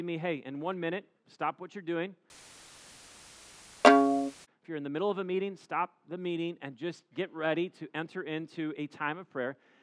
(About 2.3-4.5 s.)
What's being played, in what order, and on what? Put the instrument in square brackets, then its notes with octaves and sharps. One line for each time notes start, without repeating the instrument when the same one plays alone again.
[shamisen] C#3 C#4 F5